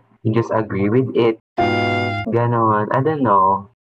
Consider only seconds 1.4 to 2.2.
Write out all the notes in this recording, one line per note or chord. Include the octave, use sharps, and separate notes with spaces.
G#2 B2 F4 F5 G5